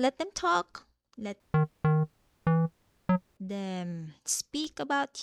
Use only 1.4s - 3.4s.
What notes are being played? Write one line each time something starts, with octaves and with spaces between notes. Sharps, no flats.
D#3
D#3
E3
F#3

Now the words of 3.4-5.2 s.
them speak about